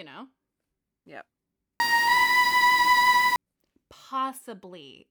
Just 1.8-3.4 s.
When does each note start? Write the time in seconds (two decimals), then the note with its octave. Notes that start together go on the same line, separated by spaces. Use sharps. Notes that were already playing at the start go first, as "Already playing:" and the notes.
Already playing: A#5
2.09 B5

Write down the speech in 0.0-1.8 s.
know Yep.